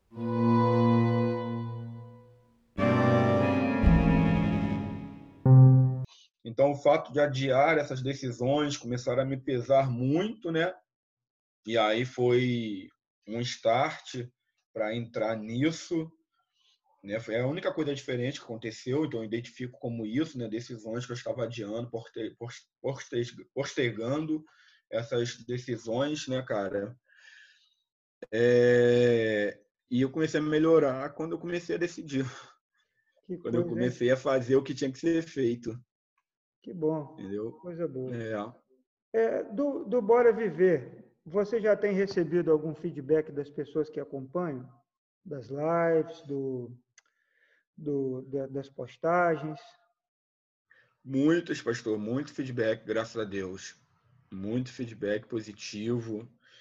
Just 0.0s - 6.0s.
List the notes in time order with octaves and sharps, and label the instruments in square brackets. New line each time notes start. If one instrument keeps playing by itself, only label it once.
[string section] A#2 B4
[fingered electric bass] G2 [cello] B2 D5 [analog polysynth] A3 A#3 C4
[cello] C#3
[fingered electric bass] F#1 G#2 [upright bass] E3 G3
[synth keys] C3